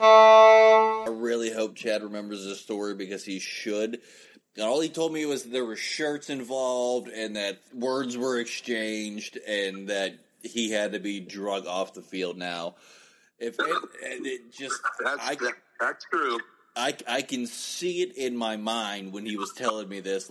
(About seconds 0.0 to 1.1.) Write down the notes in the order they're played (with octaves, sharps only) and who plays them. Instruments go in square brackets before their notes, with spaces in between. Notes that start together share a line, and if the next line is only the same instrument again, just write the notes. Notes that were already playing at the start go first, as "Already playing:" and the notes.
[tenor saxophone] A3